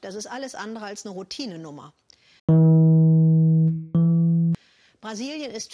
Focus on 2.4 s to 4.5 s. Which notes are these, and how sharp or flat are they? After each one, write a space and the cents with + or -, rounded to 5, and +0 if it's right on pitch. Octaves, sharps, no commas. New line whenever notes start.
E3 -45
E3 +20